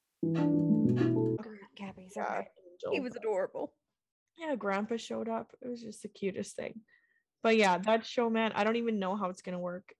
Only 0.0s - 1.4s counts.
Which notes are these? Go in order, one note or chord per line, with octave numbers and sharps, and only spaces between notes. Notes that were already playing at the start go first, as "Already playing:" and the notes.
E3
D4
E3
A3
B2
E4
A4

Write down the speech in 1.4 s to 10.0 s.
Oh, Gabby's Yeah, okay. He was adorable. yeah, grandpa showed up. It was just the cutest thing. But yeah, that show, man, I don't even know how it's gonna work.